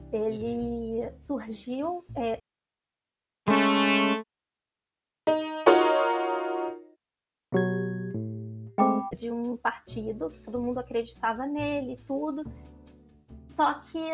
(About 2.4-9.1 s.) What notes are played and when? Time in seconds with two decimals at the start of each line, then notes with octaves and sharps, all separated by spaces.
3.48 G#3 A3 C#4
5.27 D#4
5.66 D#4 F4 F#4 A#4 C#5 D#5
7.52 B2 F#3 F4 G4 G#6
8.14 A2
8.78 G#3 A3 C4 G5 B5 D6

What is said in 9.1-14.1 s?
de um partido todo mundo acreditava nele, tudo. Só que